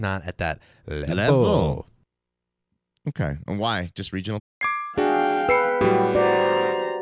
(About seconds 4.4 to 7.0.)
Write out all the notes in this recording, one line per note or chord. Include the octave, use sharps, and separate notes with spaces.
D6 G#6 C7
D4 F#4 G#4 F5 G5
B4 E6 C7 C#7
A2 F#3 G3 F#4 G4
F#4 C5 D5 A#5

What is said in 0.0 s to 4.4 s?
not at that level. Level. Okay. And why? Just regional